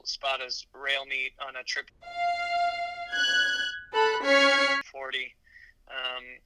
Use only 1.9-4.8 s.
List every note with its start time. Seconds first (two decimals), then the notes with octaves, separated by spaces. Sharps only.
2.07 F5
3.12 F#6 G#6
3.94 A4 B5 F#6
4.26 C#4 C#6 F6 G#6 B6 C#7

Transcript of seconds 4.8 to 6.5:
40 um,